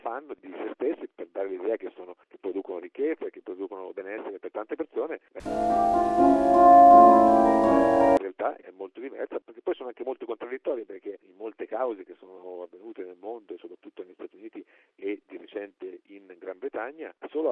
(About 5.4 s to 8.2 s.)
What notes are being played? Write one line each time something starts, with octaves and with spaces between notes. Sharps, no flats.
E3 A3 D4 F5
G4
F4
F3 C#4 E4 F4
F4
A#2 A3 E4 F4
E4
G4
A#4
A#2 G3 A#3 C#4 C#5
A#4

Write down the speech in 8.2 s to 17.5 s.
realtà è molto diversa perché poi sono anche molto contraddittorie perché in molte cause che sono avvenute nel mondo soprattutto negli Stati Uniti e di recente in Gran Bretagna, solo